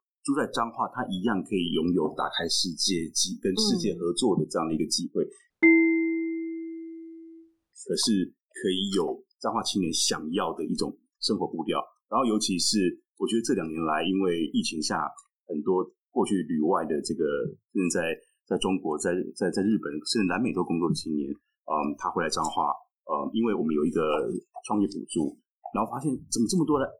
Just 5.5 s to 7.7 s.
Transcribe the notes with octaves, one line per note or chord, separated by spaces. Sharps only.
E4 C7